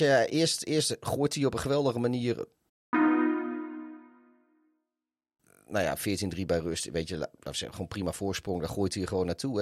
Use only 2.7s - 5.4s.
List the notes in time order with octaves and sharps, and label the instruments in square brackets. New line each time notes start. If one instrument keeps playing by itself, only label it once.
[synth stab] B3 D#4 F4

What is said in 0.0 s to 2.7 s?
Ja, eerst, eerst gooit hij op een geweldige manier...